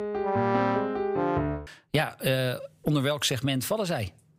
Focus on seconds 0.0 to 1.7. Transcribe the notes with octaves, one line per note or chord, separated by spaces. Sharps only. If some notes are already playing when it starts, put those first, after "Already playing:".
Already playing: G#3
G4
G3
A#2
C4
G#3
G4
D3 F3
D2